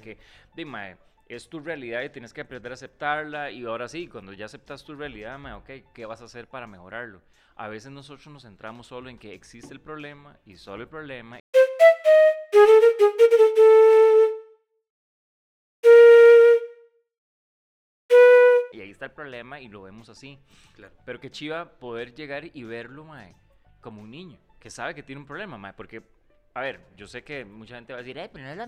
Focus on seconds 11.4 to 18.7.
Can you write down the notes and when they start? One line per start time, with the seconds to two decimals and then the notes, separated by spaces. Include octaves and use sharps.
11.54 C5
11.80 E5
12.05 D#5
12.54 G#4
12.67 A4
12.81 A#4
13.00 G#4
13.19 A#4
13.31 A#4
13.38 A4
13.56 A4
15.84 A#4
18.11 B4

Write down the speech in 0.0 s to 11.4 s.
que, de, es tu realidad y tienes que aprender a aceptarla. Y ahora sí, cuando ya aceptas tu realidad, mae, ok, ¿qué vas a hacer para mejorarlo? A veces nosotros nos centramos solo en que existe el problema y solo el problema